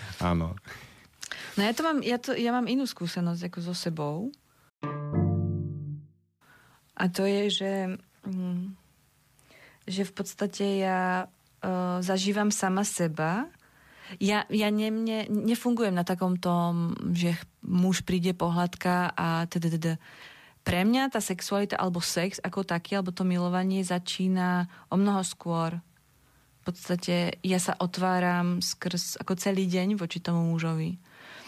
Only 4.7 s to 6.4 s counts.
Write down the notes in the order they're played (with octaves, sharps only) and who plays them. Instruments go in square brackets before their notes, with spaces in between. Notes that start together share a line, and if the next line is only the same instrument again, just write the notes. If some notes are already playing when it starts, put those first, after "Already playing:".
[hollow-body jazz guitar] D3
[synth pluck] G2 E3 A3 D4 F4